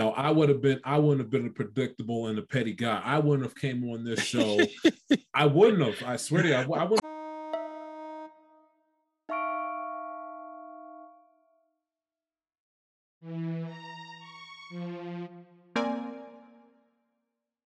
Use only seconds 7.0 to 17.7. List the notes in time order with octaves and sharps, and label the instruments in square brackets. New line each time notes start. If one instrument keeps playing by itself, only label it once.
[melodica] D#4
[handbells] E5
[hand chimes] D#4 E5 F5 C#6 F6 D7
[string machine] E3
A#5
C#6
F3
[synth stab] A#3 C4 A#4 D5 G#5